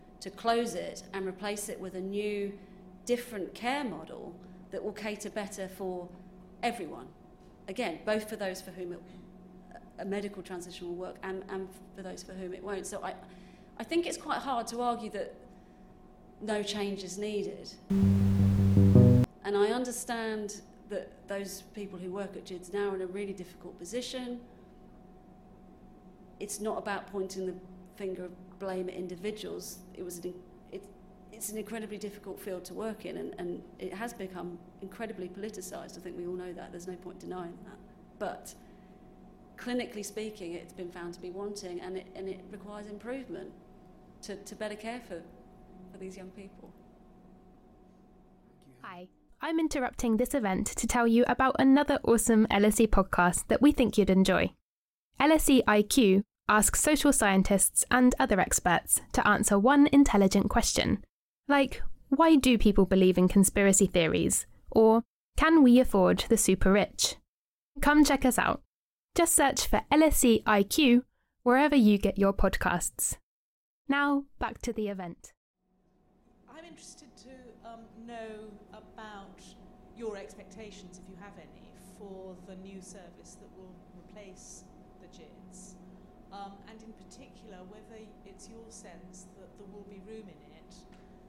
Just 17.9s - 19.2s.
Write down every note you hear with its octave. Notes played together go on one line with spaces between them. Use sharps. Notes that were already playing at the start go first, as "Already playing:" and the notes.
Already playing: G3
G2
G2
G2
G2
G2
G2 B2 B3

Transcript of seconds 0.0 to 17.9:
to close it and replace it with a new, different care model that will cater better for everyone. Again, both for those for whom it a medical transition will work and, and for those for whom it won't. So I, I think it's quite hard to argue that no change is needed.